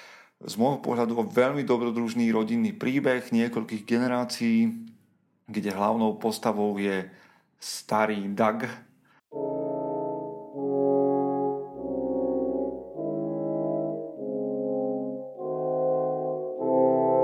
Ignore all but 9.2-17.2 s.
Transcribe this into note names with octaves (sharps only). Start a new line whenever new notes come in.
C#3 E3 A3 D#4 A4
C#3 F#3 C#4 G#4
C2 C3 F#3 C#4
D#3 G#3 C#4 E4
C#3 G#3 C4
D#3 A3 C4 F#4 C5
C3 E3 C4 E4 A4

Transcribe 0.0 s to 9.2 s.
z môjho pohľadu o veľmi dobrodružný rodinný príbeh niekoľkých generácií, kde hlavnou postavou je starý Dag